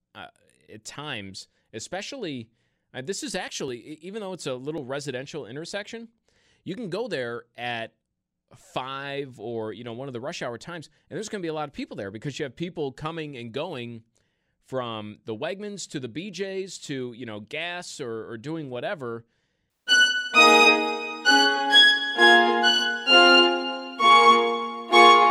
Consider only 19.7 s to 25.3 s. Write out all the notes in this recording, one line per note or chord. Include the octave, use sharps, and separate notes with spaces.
F#6
A#3 D#4 G#4 D#6
C#4 G#4 F#6
G#6
A#3 F4 G#4 G#6
F#6
C4 F4 G#4 F6
A#3 F4 G#4 C#6
A#3 F4 G#4 C#6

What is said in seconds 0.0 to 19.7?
uh, at times, especially, uh, this is actually, even though it's a little residential intersection, you can go there at five or you know one of the rush hour times and there's going to be a lot of people there because you have people coming and going from the wegmans to the bjs to you know gas or, or doing whatever